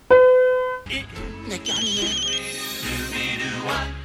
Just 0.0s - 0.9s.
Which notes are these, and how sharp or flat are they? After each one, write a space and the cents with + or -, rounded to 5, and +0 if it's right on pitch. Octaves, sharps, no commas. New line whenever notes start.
B4 +45